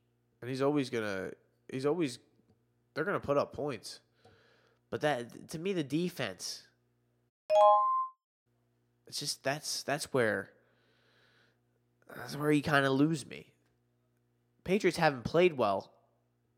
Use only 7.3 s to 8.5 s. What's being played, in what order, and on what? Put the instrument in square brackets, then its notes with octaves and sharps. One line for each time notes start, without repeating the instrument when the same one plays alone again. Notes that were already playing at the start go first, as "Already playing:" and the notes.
[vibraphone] D#5
G#5
C6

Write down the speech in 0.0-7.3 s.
And he's always to, he's always, they're to put up points. But that, to me, the defense,